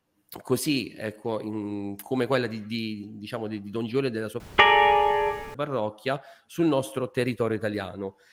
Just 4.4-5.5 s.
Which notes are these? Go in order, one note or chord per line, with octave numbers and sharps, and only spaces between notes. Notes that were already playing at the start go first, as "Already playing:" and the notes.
G#4 A4 D5 G#5 A#5